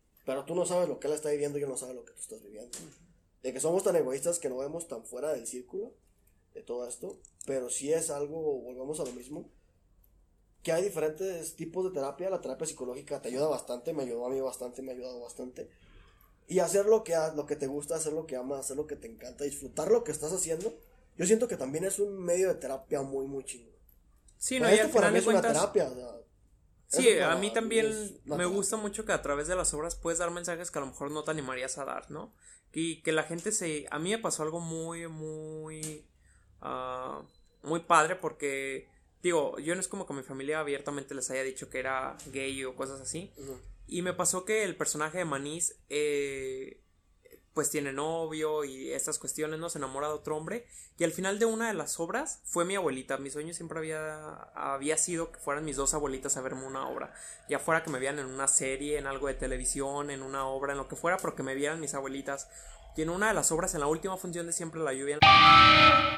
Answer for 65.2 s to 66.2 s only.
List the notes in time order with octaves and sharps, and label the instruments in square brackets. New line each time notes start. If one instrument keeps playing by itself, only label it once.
[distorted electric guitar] D#4 D5 [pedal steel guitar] G5 D6
[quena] E6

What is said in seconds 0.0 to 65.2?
pero tú no sabes lo que él está viviendo y él no sabe lo que tú estás viviendo. De que somos tan egoístas que no vemos tan fuera del círculo de todo esto, pero sí es algo, volvemos a lo mismo, que hay diferentes tipos de terapia. La terapia psicológica te ayuda bastante, me ayudó a mí bastante, me ha ayudado bastante. Y hacer lo que, lo que te gusta, hacer lo que amas, hacer lo que te encanta, disfrutar lo que estás haciendo. Yo siento que también es un medio de terapia muy, muy chido. Sí, no, y al final es una terapia. sí, a mí también me gusta mucho que a través de las obras puedes dar mensajes que a lo mejor no te animarías a dar, ¿no? Y que la gente se... A mí me pasó algo muy, muy... Ah, muy padre porque Digo, yo no es como que mi familia abiertamente les haya dicho que era gay o cosas así. Y me pasó que el personaje de Manís, eh, pues tiene novio y estas cuestiones, ¿no? Se enamora de otro hombre. Y al final de una de las obras fue mi abuelita. Mi sueño siempre había, había sido que fueran mis dos abuelitas a verme una obra. Ya fuera que me vieran en una serie, en algo de televisión, en una obra, en lo que fuera, pero que me vieran mis abuelitas. Y en una de las obras, en la última función de Siempre la lluvia en